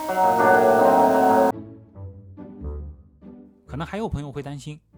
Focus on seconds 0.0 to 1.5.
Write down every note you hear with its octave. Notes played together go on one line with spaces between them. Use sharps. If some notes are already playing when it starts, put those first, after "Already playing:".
Already playing: D#4
F#3
A#2
A2 D4 F#4
A2
A2
C4 D#4
F#3
A2
F#3
A2